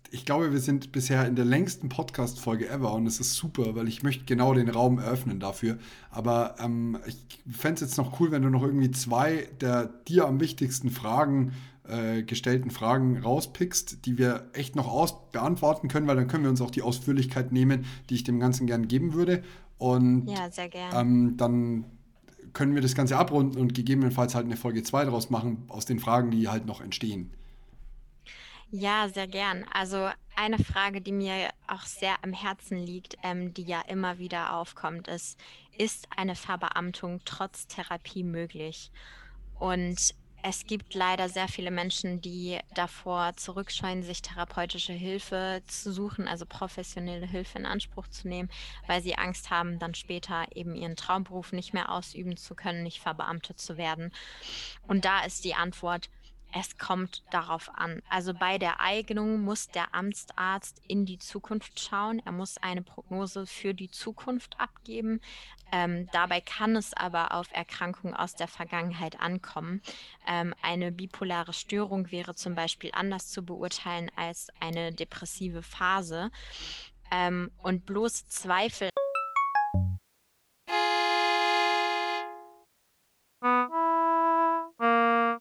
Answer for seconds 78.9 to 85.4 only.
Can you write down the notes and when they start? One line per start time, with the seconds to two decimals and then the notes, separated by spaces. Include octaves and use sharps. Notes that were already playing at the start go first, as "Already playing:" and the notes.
78.97 C#5
79.15 E6
79.36 C#6
79.55 G#5
79.74 F#2
80.69 F4 G#4
83.44 B3
83.71 E4
84.81 A#3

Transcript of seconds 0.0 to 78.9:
ich glaube, wir sind bisher in der längsten Podcast-Folge ever und es ist super, weil ich möchte genau den Raum eröffnen dafür. Aber ähm, ich fände es jetzt noch cool, wenn du noch irgendwie zwei der dir am wichtigsten Fragen äh, gestellten Fragen rauspickst, die wir echt noch aus beantworten können, weil dann können wir uns auch die Ausführlichkeit nehmen, die ich dem Ganzen gern geben würde. Und ja, sehr gern. Ähm, dann können wir das Ganze abrunden und gegebenenfalls halt eine Folge 2 draus machen, aus den Fragen, die halt noch entstehen. Ja, sehr gern. Also eine Frage, die mir auch sehr am Herzen liegt, ähm, die ja immer wieder aufkommt, ist, ist eine Verbeamtung trotz Therapie möglich? Und es gibt leider sehr viele Menschen, die davor zurückscheuen, sich therapeutische Hilfe zu suchen, also professionelle Hilfe in Anspruch zu nehmen, weil sie Angst haben, dann später eben ihren Traumberuf nicht mehr ausüben zu können, nicht verbeamtet zu werden. Und da ist die Antwort, es kommt darauf an. Also bei der Eignung muss der Amtsarzt in die Zukunft schauen. Er muss eine Prognose für die Zukunft abgeben. Ähm, dabei kann es aber auf Erkrankungen aus der Vergangenheit ankommen. Ähm, eine bipolare Störung wäre zum Beispiel anders zu beurteilen als eine depressive Phase. Ähm, und bloß Zweifel